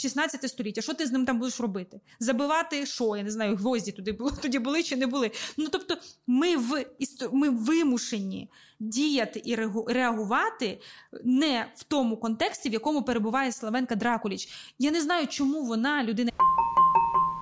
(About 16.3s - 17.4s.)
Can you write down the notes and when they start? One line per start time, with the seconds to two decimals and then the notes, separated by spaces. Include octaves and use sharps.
16.40 C6
16.58 A#5
16.77 C6
16.95 A#5
17.14 C6